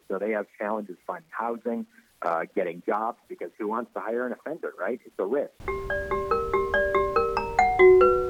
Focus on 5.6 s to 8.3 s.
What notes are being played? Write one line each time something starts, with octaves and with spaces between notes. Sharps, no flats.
G4
D5
G4
A#4
G4
D5
G4
A#4
A#5
F#5
F#4
B4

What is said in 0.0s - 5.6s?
So they have challenges finding housing, uh, getting jobs, because who wants to hire an offender, right? It's a risk.